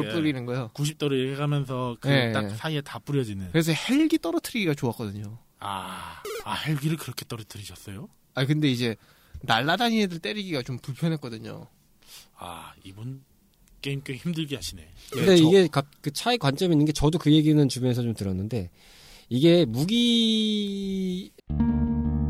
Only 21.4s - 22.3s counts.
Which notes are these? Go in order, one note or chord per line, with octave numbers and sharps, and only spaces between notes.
D2
A#3
D2
D2
D2